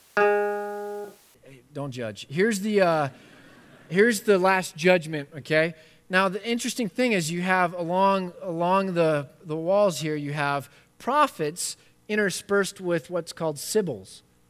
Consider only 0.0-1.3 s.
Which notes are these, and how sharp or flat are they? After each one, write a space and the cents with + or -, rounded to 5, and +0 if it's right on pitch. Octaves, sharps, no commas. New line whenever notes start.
G#3 -20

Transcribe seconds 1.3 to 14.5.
don't judge. Here's the, uh, here's the last judgment, okay? Now, the interesting thing is you have along, along the, the walls here, you have prophets interspersed with what's called sibyls,